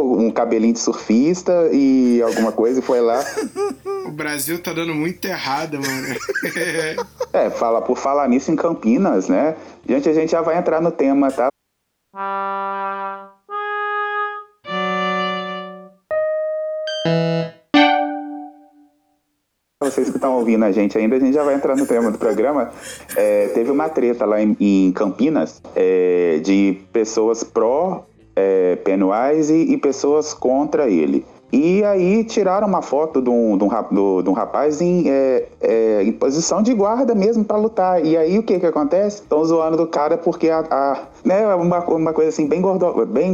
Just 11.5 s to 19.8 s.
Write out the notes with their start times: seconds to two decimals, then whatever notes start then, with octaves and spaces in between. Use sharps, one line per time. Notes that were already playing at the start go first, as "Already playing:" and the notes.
12.16 G3
13.51 G#4
14.66 F#3 D5
16.11 D#5
16.87 G6
17.05 E3
17.74 D4 F#5 G5